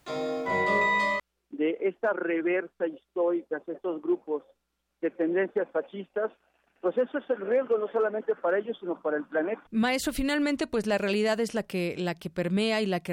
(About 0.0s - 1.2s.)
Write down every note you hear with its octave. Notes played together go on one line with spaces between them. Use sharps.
D#3 C4 F4
F#2 D#3 B5
F3 G#3 D4
D#6
D4 D#5 C6